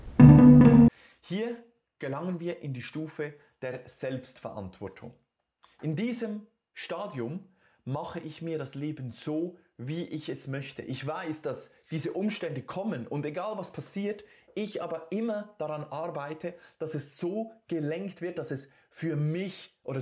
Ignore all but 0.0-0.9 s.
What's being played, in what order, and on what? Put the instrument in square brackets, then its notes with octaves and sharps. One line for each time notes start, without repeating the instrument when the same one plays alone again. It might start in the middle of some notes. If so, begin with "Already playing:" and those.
[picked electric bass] D2 D3 B3
D4
B3
B3
A#3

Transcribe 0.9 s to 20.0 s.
Hier gelangen wir in die Stufe der Selbstverantwortung. In diesem Stadium mache ich mir das Leben so, wie ich es möchte. Ich weiß, dass diese Umstände kommen und egal was passiert, ich aber immer daran arbeite, dass es so gelenkt wird, dass es für mich oder